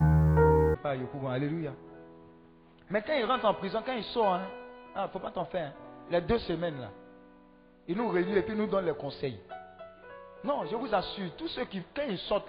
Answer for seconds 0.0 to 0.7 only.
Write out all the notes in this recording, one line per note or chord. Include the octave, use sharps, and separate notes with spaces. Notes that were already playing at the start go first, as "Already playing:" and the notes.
Already playing: D#2 D#3
A#4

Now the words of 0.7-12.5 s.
part. Yoko. Alléluia. Mais quand il rentre en prison, quand il sort, hein, ah, faut pas t'en faire. hein. Les deux semaines là, il nous réunit et puis nous donne les conseils. Non, je vous assure, tous ceux qui, quand ils sortent